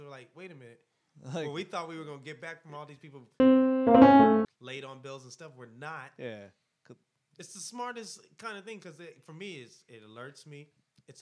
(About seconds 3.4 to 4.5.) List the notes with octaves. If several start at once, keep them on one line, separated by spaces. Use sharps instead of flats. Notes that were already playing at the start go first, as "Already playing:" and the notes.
Already playing: C4
A#3
C4
C#4
A3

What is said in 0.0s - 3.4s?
They're like, wait a minute. Like- well, we thought we were gonna get back from all these people